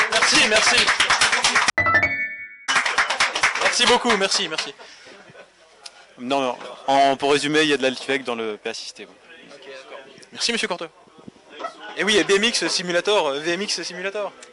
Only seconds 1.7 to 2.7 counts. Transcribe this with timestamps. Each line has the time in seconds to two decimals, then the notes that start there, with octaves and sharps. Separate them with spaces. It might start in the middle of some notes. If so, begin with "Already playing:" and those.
1.78 B6
1.86 E6
1.94 A6
2.03 C#7